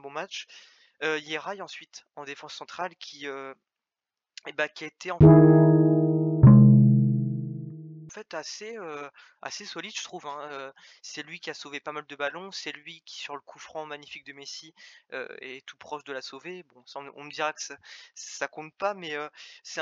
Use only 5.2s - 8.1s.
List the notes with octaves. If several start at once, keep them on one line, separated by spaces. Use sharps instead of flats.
D#3 E4 G#4
C3 G#3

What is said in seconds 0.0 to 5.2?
bon match. Euh, Yeray ensuite en défense centrale qui euh, et bah, qui a été en